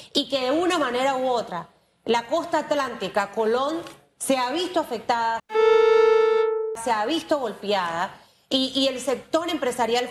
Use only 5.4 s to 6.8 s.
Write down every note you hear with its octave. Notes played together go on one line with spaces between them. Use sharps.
A4 A#4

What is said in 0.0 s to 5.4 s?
y que de una manera u otra la costa atlántica, Colón, se ha visto afectada,